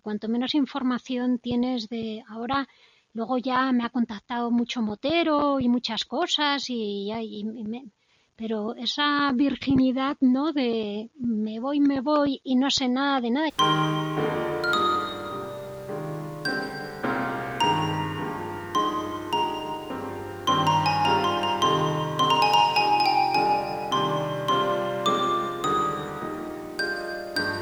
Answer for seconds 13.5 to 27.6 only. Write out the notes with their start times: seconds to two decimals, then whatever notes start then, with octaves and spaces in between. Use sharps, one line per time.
13.58 D#3 G#3 D#4 G4 A#4 C6
14.16 F2 D3 F3 A#3
14.64 F6
14.73 G#2 G3 A#3 D4 D#6
15.31 C3 G3 D4
15.88 D#3 G#3 D4 F4
16.45 D3 G3 C4 G6
17.03 C2 A#2 G#3 C4 F4
17.60 G2 D#3 G#3 A#5
18.18 G2 F3 A#3
18.75 G2 F3 G#3 D#4 G#4 C6
19.32 D3 G#3 D#4 G4 A#5
19.90 G2 F3 C4 G4
20.47 G2 D#3 G3 C4 C6
20.67 A#5
20.86 G#5
21.04 G#2 G3 C4 F4 A#5
21.24 C6
21.43 A#5
21.62 F2 C3 D#3 C6
22.19 F2 D3 G3 C4 C6
22.30 A#5
22.42 G#5
22.54 A#5
22.76 C3 F3 C4 D#4 G4 G#5
23.00 G#5
23.06 G5
23.34 F2 D3 G3 D4 F4 G#5
23.91 C3 D#3 G3 D4 C6
24.48 C3 G3 D4 F4 C5 C6
25.06 F3 G#3 C4 F4 D6
25.64 D#2 D3 G3 A#3 D#6
26.21 A#2 F3 A#3 D#4 G4
26.79 G3 D4 F4 G#4 D#5 G6
27.36 G2 F3 G#3 G6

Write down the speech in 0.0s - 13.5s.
Cuanto menos información tienes de ahora, luego ya me ha contactado mucho motero y muchas cosas y, pero esa virginidad, ¿no? De me voy, me voy y no sé nada de nada.